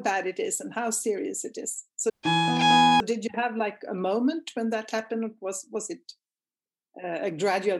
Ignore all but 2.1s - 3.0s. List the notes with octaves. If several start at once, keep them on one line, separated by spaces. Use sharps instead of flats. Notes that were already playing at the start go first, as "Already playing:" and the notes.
E3 G#5
B3
G#5
B3